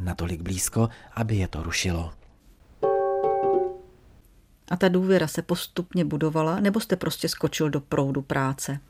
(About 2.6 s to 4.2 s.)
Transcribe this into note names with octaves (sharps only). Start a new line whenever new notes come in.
G4 A4 C#5 G5
G4 A4 C#5 G5
G4
F#4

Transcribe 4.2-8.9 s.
A ta důvěra se postupně budovala, nebo jste prostě skočil do proudu práce?